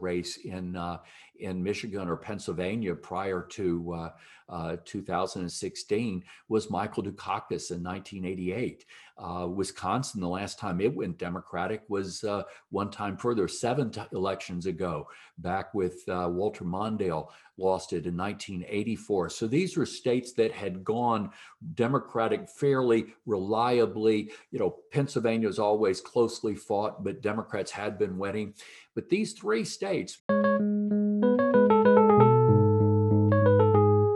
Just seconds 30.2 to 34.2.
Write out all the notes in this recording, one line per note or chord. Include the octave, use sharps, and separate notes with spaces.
G#3 C#5
C#5
G#3
G#3
B3 B4
C#5
G#3 B4
A4
G#3 B4
A4
G#4
B2 A4
G#2
G#2
G#2
C#5
G#2 B4
A4
G#2 G#4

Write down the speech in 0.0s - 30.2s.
race in uh, in Michigan or Pennsylvania prior to uh, uh 2016 was Michael Dukakis in 1988. Uh, Wisconsin, the last time it went Democratic was uh, one time further, seven t- elections ago, back with Walter Mondale lost it in 1984. So these were states that had gone Democratic Democratic fairly reliably. You know, Pennsylvania always closely fought, but Democrats had been winning. But these three states,